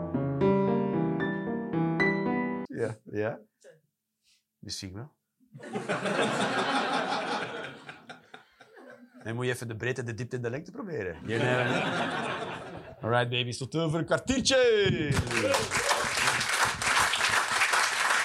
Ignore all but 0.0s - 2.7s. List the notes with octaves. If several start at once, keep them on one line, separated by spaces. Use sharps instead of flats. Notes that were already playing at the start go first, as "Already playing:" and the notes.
Already playing: F2 E3
C#3
G3
A#3
E3
G3 A6
A#3
E3
G3 B6
B3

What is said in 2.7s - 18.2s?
Ja. ja. Misschien wel. Dan moet je even de breedte, de diepte en de lengte proberen. You know. Alright, baby's. Tot over een kwartiertje.